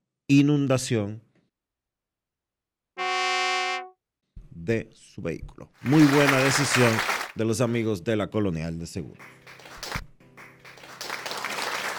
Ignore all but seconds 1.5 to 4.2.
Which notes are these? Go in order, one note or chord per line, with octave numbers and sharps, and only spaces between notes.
C4 F#4